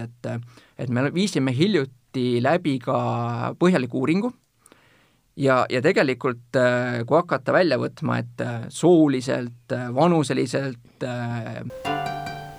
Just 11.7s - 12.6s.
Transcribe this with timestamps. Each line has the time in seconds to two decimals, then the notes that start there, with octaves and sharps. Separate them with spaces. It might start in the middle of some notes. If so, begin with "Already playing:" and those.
Already playing: C5
11.85 D3 G3 F5
12.06 G5
12.26 G5